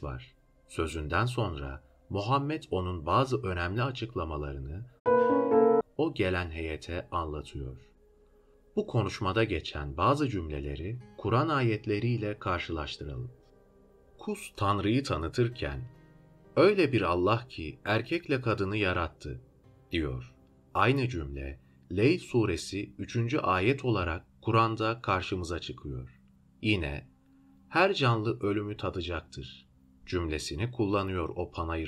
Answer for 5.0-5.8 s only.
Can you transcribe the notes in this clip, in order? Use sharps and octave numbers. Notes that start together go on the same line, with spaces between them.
A#3 B4
C#4
A#3 A4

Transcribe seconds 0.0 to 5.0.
var. Sözünden sonra Muhammed onun bazı önemli açıklamalarını